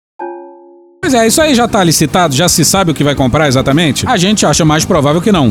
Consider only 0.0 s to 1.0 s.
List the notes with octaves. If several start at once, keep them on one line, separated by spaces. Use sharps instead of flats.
C#4 F4 C#5 G#5 A5